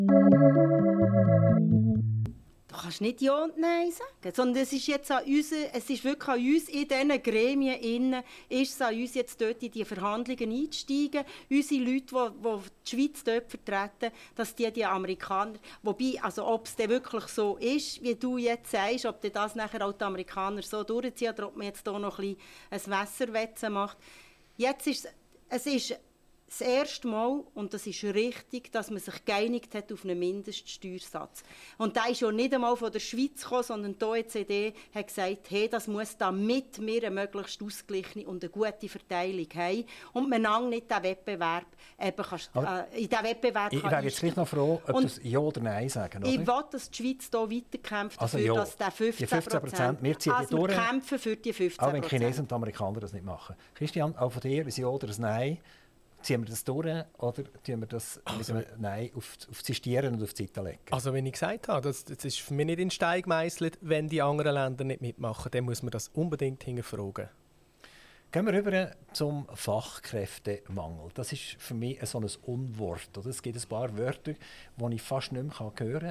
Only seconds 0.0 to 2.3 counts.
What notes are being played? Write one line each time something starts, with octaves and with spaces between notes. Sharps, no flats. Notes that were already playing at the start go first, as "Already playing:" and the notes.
Already playing: G3
C#4 C#5 E5
D3 C#5 E5
E4
G3
A2
E3
A3
A2
A2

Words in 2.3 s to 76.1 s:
Du kannst nicht Ja und Nein sagen, sondern es ist jetzt an uns, es ist wirklich an uns in diesen Gremien innen, ist es an uns jetzt dort in die Verhandlungen einzusteigen, unsere Leute, die, die die Schweiz dort vertreten, dass die, die Amerikaner, wobei, also ob es denn wirklich so ist, wie du jetzt sagst, ob das nachher auch die Amerikaner so durchziehen oder ob man jetzt hier noch ein bisschen ein Wässerwetzen macht. Jetzt ist es, es ist das erste Mal, und das ist richtig, dass man sich geeinigt hat auf einen Mindeststeuersatz. Und da ist ja nicht einmal von der Schweiz gekommen, sondern die OECD hat gesagt, hey, das muss damit wir eine möglichst ausgeglichene und eine gute Verteilung haben und man nicht den Wettbewerb eben kannst, äh, in diesen Wettbewerb Ich wäre jetzt gleich noch froh, ob das Ja oder Nein sagen, oder? Ich will, dass die Schweiz hier weiterkämpft also dafür, ja. dass der 15 Prozent, wir ziehen also durch. kämpfen für die 15 Auch wenn die Chinesen und die Amerikaner das nicht machen. Christian, auch von dir ein Ja oder ein Nein? Ziehen wir das durch oder tun wir das also, mit einem Nein auf, auf Zistieren und auf die Seite legen? Also wenn ich gesagt habe, das, das ist für mich nicht in Stein gemeißelt, wenn die anderen Länder nicht mitmachen, dann muss man das unbedingt hinterfragen. Gehen wir rüber zum Fachkräftemangel. Das ist für mich so ein Unwort. Es gibt ein paar Wörter, die ich fast nicht mehr hören kann.